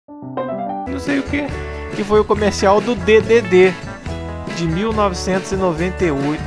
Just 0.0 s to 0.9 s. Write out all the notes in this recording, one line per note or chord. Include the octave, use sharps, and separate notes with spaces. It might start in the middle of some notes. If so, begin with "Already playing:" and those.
D4
C3
B3 C5
E5
G3
F5
D4 G5